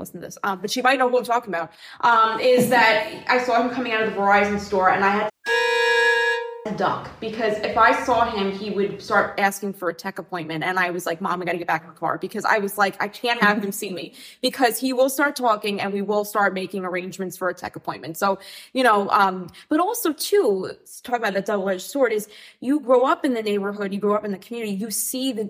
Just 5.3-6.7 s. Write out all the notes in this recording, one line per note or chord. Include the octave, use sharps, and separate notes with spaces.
A#4 B4 G#6